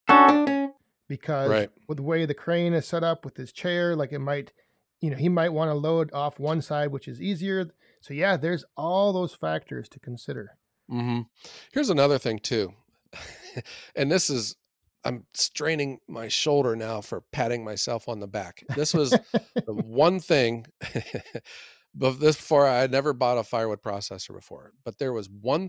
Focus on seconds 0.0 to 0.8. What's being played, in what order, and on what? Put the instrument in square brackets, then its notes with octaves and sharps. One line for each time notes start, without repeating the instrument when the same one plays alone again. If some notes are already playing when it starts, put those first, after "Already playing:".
[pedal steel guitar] C#4 F#4 A4 [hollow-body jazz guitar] D4
[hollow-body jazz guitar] D4
C#4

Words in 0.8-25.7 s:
Because Right. with the way the crane is set up with his chair, like it might, you know, he might want to load off one side, which is easier. So, yeah, there's all those factors to consider. hmm Here's another thing too, and this is I'm straining my shoulder now for patting myself on the back. This was the one thing. But this before I had never bought a firewood processor before, but there was one